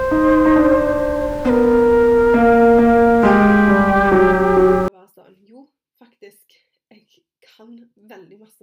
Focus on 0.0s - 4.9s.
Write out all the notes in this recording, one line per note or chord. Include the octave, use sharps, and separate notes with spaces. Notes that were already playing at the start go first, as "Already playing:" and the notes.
Already playing: C5
D#4
D#4
D4
B3 A#4 C5
A#3
A#3
G#3 G4
G3
F#3
F#3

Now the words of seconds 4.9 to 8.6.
å være sånn Jo, faktisk. Jeg kan veldig masse